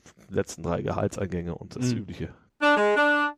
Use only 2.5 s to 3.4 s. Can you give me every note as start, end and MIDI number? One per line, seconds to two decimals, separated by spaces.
2.62 2.75 62
2.77 2.94 56
2.97 3.26 62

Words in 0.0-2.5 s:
die letzten drei Gehaltseingänge und das Mhm. übliche